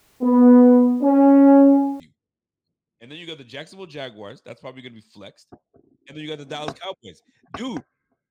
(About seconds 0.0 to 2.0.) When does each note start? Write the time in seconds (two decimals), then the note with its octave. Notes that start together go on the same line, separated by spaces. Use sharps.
0.22 B3
1.02 C#4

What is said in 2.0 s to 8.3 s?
you. And then you got the Jacksonville Jaguars. That's probably going to be flexed. And then you got the Dallas Cowboys. Dude,